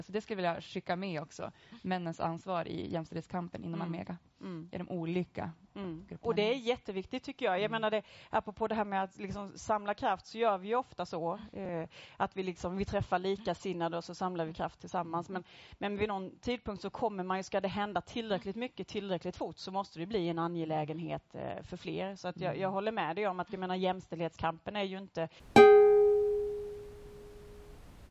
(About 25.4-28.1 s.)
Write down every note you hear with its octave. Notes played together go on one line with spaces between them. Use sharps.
G#4 G5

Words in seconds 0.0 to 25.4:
Så det skulle jag vilja skicka med också. Männens ansvar i jämställdhetskampen inom mm. Almega. Mm. I de olika mm. Och det är jätteviktigt tycker jag. Jag mm. menar det, apropå det här med att liksom samla kraft så gör vi ofta så. Eh, att vi, liksom, vi träffar likasinnade och så samlar vi kraft tillsammans. Men, men vid någon tidpunkt så kommer man ju, ska det hända tillräckligt mycket tillräckligt fort så måste det bli en angelägenhet eh, för fler. Så att jag, jag håller med dig om att jag menar, jämställdhetskampen är ju inte,